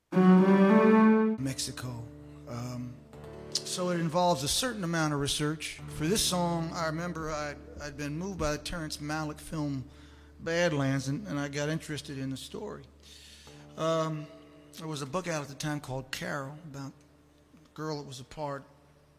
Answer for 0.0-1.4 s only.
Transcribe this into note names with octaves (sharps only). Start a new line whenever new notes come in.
F#3
G3
A3